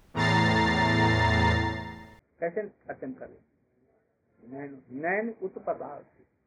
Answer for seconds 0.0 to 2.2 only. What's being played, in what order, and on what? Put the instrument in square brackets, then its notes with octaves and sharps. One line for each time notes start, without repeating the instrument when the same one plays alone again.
[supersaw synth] E2 A2 A#5 A6 C7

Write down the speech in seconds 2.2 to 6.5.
कैसे अर्चन कर रही नैन नैन उत्पदार